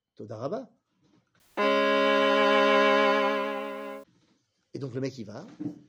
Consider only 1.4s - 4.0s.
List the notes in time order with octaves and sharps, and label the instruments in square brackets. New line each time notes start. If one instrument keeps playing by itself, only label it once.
[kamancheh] G#3 C#4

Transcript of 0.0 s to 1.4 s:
Todaraba.